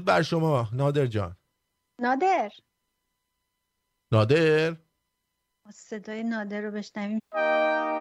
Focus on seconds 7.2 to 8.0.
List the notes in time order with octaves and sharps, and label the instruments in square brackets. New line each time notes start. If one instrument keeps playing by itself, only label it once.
[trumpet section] A#3 D#4 G4 D#5 G5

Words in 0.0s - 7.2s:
بر شما نادر جان. نادر. نادر؟ صدای نادر رو بشنویم.